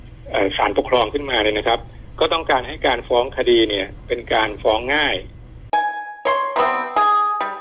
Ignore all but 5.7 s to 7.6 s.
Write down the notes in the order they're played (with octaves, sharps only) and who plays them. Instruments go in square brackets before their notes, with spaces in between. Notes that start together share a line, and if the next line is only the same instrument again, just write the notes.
[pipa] G#5
C#5 C6
C3 G3 B3 C4
G#4
G3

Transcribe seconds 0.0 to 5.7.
ศาลปกครองขึ้นมาเนี่ยนะครับก็ต้องการให้การฟ้องคดีเนี่ย เป็นการฟ้องง่าย